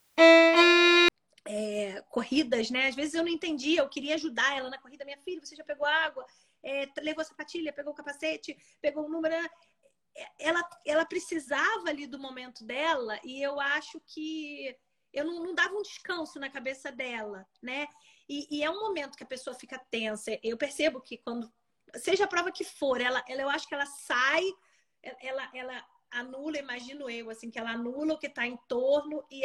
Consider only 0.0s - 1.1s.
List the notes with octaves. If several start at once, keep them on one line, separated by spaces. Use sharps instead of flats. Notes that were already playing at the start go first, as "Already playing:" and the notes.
E4
F4